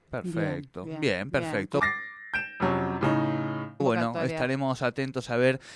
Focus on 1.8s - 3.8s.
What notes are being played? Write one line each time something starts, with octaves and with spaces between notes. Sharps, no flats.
D6 A6 A#6 C7
G6 D7 E7
F2 C3 F#3 C#4
A2 C#3 D#4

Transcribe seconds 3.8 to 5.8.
bueno, estaremos atentos a ver